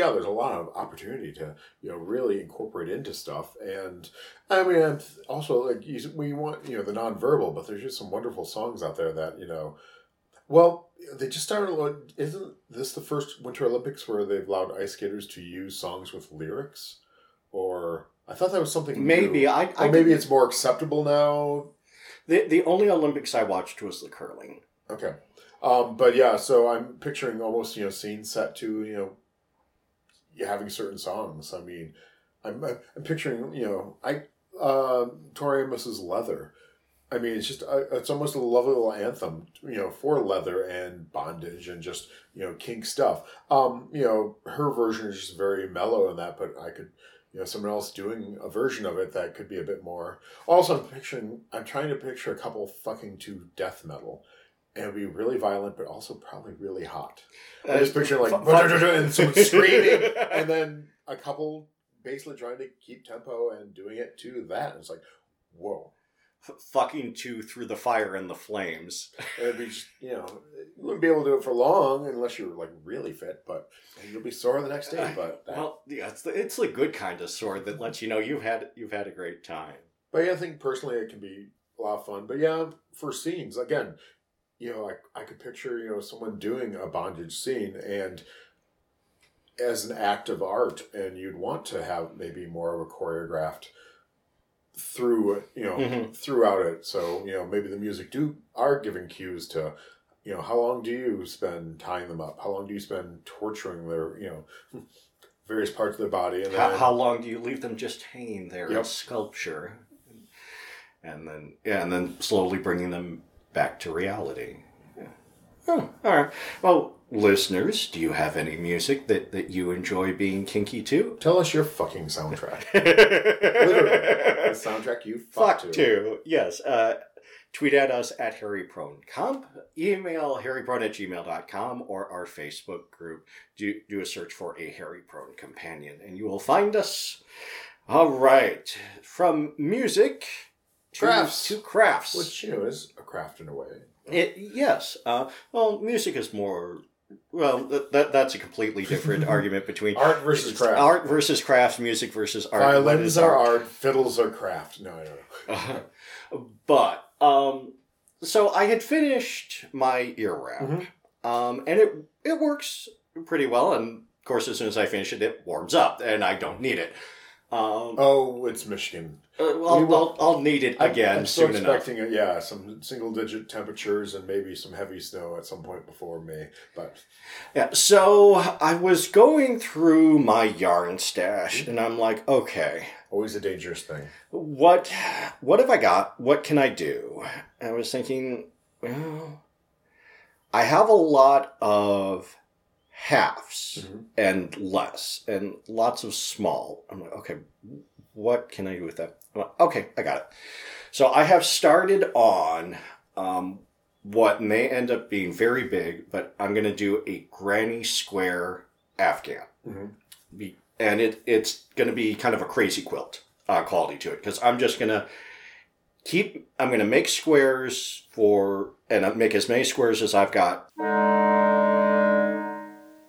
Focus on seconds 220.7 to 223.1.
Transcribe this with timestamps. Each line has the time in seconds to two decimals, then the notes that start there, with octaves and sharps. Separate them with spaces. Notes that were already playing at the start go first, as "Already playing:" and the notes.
220.79 D3 G#3 D#4